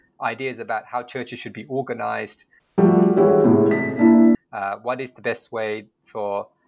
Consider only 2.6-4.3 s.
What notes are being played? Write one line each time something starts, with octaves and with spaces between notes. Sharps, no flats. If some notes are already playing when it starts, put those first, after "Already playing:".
F3 G3 A3 F#4
E3 G#3 E4 F#4 G4 C#5
A2 C3 G#3
B6
A#3 D4 E4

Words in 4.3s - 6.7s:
uh, what is the best way for